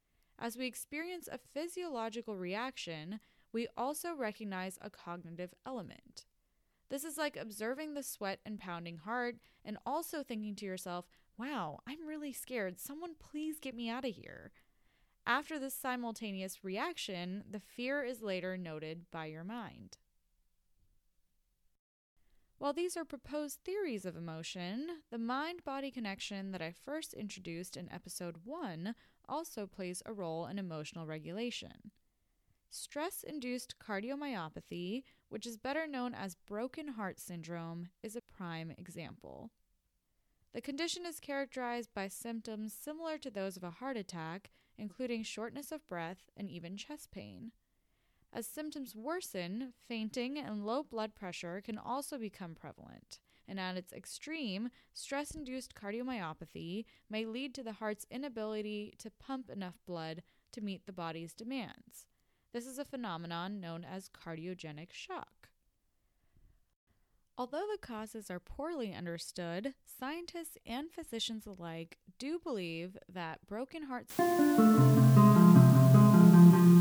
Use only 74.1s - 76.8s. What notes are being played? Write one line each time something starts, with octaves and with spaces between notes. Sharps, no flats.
F4
D4
A3
C3
C3
G#3
F3
C3
C3
G#3
F3
F3
F3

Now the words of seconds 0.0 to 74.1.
As we experience a physiological reaction, we also recognize a cognitive element. This is like observing the sweat and pounding heart and also thinking to yourself, wow, I'm really scared. Someone please get me out of here. After this simultaneous reaction, the fear is later noted by your mind. While these are proposed theories of emotion, the mind body connection that I first introduced in episode 1 also plays a role in emotional regulation. Stress induced cardiomyopathy, which is better known as broken heart syndrome, is a prime example. The condition is characterized by symptoms similar to those of a heart attack, including shortness of breath and even chest pain. As symptoms worsen, fainting and low blood pressure can also become prevalent. And at its extreme, stress induced cardiomyopathy may lead to the heart's inability to pump enough blood to meet the body's demands. This is a phenomenon known as cardiogenic shock. Although the causes are poorly understood, scientists and physicians alike do believe that broken heart